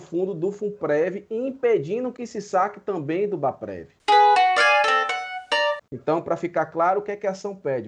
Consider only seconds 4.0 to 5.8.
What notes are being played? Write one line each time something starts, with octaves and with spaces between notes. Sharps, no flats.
G#4 B4
F#4
D5 F5 F#5 G#5
C4 A4
F#5
D5 A#5